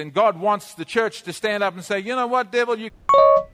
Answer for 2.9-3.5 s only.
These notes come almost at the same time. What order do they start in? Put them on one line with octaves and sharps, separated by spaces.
C#6 C#5 D#5